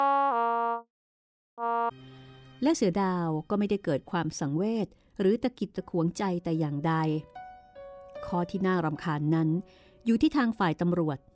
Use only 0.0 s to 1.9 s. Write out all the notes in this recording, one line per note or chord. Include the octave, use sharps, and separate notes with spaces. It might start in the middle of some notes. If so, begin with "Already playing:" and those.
Already playing: C#4
A#3
A#3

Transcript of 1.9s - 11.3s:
และเสือดาวก็ไม่ได้เกิดความสังเวชหรือตะกิดตะขวงใจแต่อย่างใดข้อที่น่ารำคาญนั้นอยู่ที่ทางฝ่ายตำรวจ